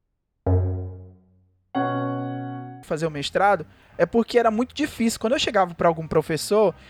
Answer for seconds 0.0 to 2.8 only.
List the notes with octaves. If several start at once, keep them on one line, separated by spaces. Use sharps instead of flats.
F#2
B2 C#4 F#5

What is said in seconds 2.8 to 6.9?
fazer o mestrado, é porque era muito difícil. Quando eu chegava para algum professor,